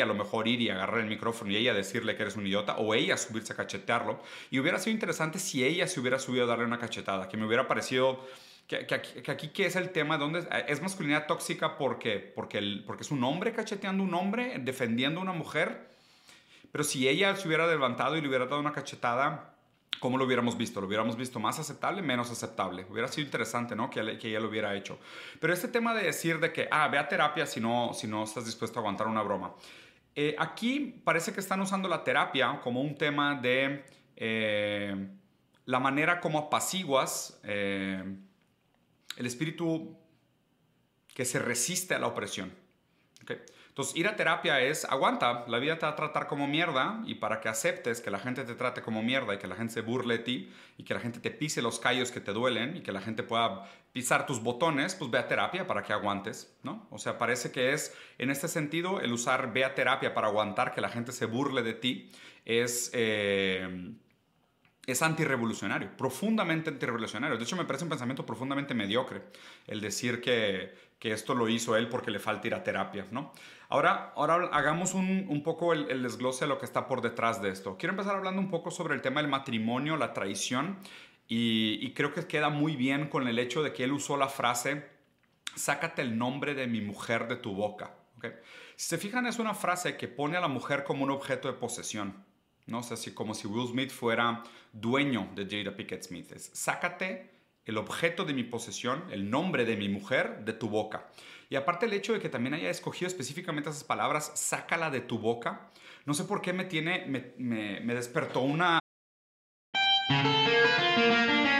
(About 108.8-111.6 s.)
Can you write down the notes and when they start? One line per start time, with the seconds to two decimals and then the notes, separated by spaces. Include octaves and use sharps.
109.75 G5
110.10 C#3
110.24 A4
110.45 A#3
110.64 B4
110.78 F4
110.96 A#3
111.10 A#3
111.28 D4
111.44 C#4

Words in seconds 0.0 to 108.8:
a lo mejor ir y agarrar el micrófono y ella decirle que eres un idiota o ella subirse a cachetearlo. Y hubiera sido interesante si ella se hubiera subido a darle una cachetada, que me hubiera parecido que, aquí, ¿qué es el tema? ¿Dónde es masculinidad tóxica porque, porque, porque es un hombre cacheteando a un hombre, defendiendo a una mujer? Pero si ella se hubiera levantado y le hubiera dado una cachetada, ¿cómo lo hubiéramos visto? ¿Lo hubiéramos visto más aceptable, menos aceptable? Hubiera sido interesante, ¿no? Que, ella lo hubiera hecho. Pero este tema de decir de que, ah, ve terapia si no, si no estás dispuesto a aguantar una broma. Eh, aquí parece que están usando la terapia como un tema de eh, la manera como apaciguas eh, el espíritu que se resiste a la opresión. Entonces, ir a terapia es, aguanta, la vida te va a tratar como mierda y para que aceptes que la gente te trate como mierda y que la gente se burle de ti y que la gente te pise los callos que te duelen y que la gente pueda pisar tus botones, pues ve a terapia para que aguantes, ¿no? O sea, parece que es, en este sentido, el usar ve a terapia para aguantar que la gente se burle de ti es... Eh, es antirrevolucionario, profundamente antirrevolucionario. De hecho, me parece un pensamiento profundamente mediocre el decir que, que esto lo hizo él porque le falta ir a terapia, ¿no? Ahora, ahora hagamos un, un poco el, desglose de lo que está por detrás de esto. Quiero empezar hablando un poco sobre el tema del matrimonio, la traición, y creo que queda muy bien con el hecho de que él usó la frase sácate el nombre de mi mujer de tu boca. Si se fijan, es una frase que pone a la mujer como un objeto de posesión. ¿No? sé si como si Will Smith fuera dueño de Jada Pickett Smith. Es, sácate el objeto de mi posesión, el nombre de mi mujer, de tu boca. Y aparte el hecho de que también haya escogido específicamente esas palabras, sácala de tu boca, no sé por qué me tiene, me, me, despertó una,